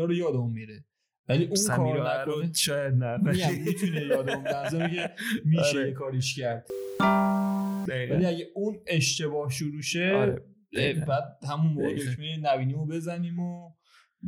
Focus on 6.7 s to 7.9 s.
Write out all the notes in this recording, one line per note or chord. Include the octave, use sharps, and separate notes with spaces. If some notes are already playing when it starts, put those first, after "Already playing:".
Already playing: G4 B4
G3 E5 G5 A#5 D6 F6